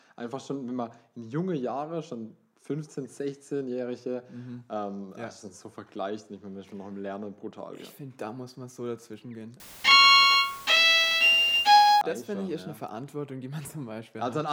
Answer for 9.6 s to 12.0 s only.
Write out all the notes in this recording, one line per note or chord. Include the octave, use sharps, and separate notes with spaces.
C#6 F6
E5
F7
G#5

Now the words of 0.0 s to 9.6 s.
Einfach schon, wenn man in junge Jahre, schon 15-, 16-Jährige, ähm, Ja. das ist so vergleicht, nicht mehr schon noch im Lernen brutal. Ja. Ich finde, da muss man so dazwischen gehen.